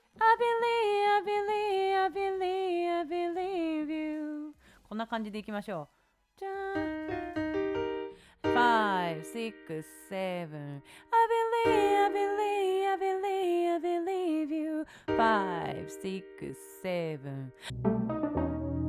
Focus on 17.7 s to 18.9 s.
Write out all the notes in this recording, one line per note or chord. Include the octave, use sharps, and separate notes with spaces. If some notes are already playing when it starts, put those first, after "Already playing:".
Already playing: C2 B2
G3 A3
D#4
D4
E2 B2 C#4 D#4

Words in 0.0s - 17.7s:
？I believe, I believe, I believe, I believe you. こんな感じでいきましょう。じゃん。five, six, seven. I believe, I believe, I believe, I believe you. Five, six, seven.